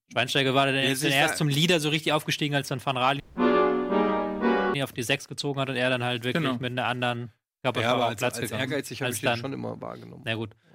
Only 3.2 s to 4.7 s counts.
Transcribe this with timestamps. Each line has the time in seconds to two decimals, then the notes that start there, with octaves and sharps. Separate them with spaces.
3.37 F#3 B3 D4 F4 G#4
3.89 G3 A#3 D#4 G#4
4.41 G3 A#3 C#4 F#4 B4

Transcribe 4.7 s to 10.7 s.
ihn auf die 6 gezogen hat und er dann halt wirklich Genau. mit einer anderen ja, Körperfarbe aber auf als, Platz als gekommen. ehrgeizig habe Als ich den dann- schon immer wahrgenommen. Na gut.